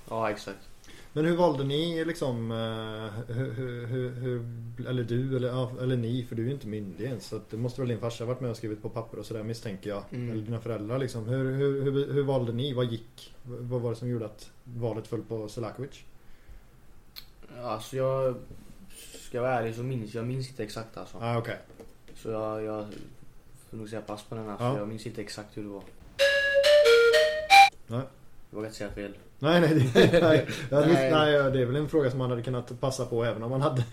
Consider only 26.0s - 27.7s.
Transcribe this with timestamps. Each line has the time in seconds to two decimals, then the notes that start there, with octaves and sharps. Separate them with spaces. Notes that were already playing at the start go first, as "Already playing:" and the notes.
26.19 C#5
26.64 D5
26.84 A#4
27.13 D#5
27.49 G5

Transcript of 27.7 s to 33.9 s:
Nej. Jag vågar inte säga fel. Nej, nej, det, nej. Jag Nej. nej. Det är väl en fråga som man hade kunnat passa på även om man, hade,